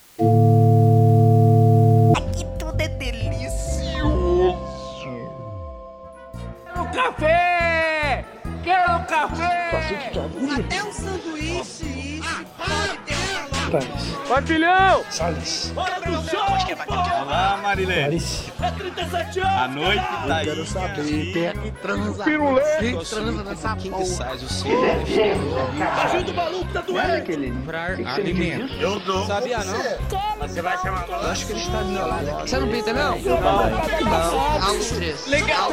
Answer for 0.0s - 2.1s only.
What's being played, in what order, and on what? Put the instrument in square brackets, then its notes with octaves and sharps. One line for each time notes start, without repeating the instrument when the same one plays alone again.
[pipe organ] A2 D3 A#3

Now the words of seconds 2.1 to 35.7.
Aqui tudo é delicioso. Quero café! Quero café! Até um sanduíche, loja. Patilhão! Bora pro show! Olá, Marilene. É 37 anos! A noite tá aí. Quero saber quem é que transa. Pirulê! Quem transa nessa porra. Ajuda o maluco, tá doendo! Alimento. Eu dou. Sabia não? Acho que ele está do meu lado. Você não pinta, não? Não. Algo três. Legal.